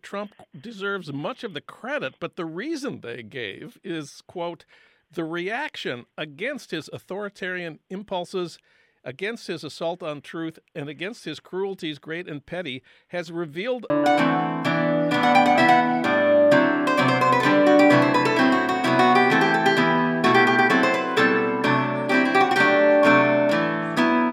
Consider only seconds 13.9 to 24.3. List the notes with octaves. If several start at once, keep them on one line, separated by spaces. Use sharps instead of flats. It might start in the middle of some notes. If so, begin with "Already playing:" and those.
Already playing: D3 E4
F#5
E3 A3 C4
E3 B3 D4
A2 E3 B3 D4
F#5
G5
F#5
E3 B3 E4 E5
F#5
A2 G3 D4
D3 F#3 C4 E4
C5
C3 F#3 B3 D5
C5
C5
B4
A4
D3 G3 D4 B4
F#4
G4
C3 F#3 A3 E4 B4
C5
B4
A4
A2 F#3 C4 E4
F#4
F#4
C3 F#3 B3 E4
F#4
G4
E3 A3 C4 E4 A4
G4
A4
G4
E3 B3 E4
B2 A3 E4 F#4
G4
G4
G4
F#3 C4 E4 A4
C5
B4
B2 G3 C4 E4 A4
C3 F#3 A3 D4
F#3 C4 E4 G4
E4
G4
F#4
F#4
F#3 A3 D4 G4
C3 F#3 A3 D4
A2 E3 A3
F#3 B3 E4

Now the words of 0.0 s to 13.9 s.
Trump deserves much of the credit, but the reason they gave is, quote, the reaction against his authoritarian impulses against his assault on truth and against his cruelties, great and petty, has revealed